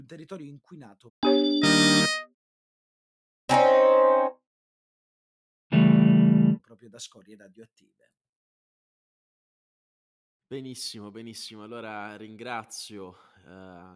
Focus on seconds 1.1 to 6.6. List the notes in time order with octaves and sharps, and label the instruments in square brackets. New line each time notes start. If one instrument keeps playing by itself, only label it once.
[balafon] B3 G4 C#5 [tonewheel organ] D4
[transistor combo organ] D#3 G3 A#3 [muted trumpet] D#5
[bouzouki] C4 C#4 D#4 C5
[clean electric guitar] C#3 E3 G3 A3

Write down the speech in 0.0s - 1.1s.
un territorio inquinato